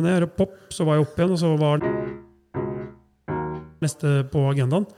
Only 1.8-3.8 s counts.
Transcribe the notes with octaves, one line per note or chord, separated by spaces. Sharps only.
C#2 B2 G#3
C#2 B2 G#3
D#2 D#3 F#3 A#3